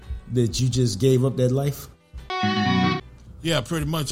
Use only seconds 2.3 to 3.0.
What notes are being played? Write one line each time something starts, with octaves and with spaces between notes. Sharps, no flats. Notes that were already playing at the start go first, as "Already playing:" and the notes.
Already playing: F#4
G#2
G#2
F#2 B2
D#3